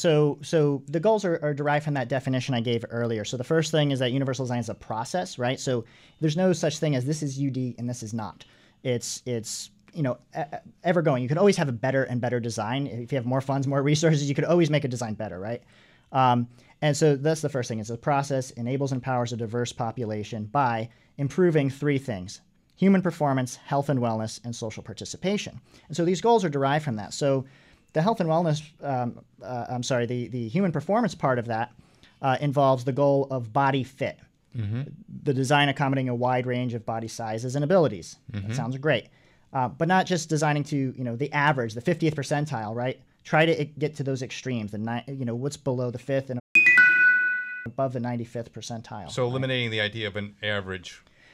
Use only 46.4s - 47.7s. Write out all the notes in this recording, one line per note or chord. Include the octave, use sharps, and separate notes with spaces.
D#7
B6
F#6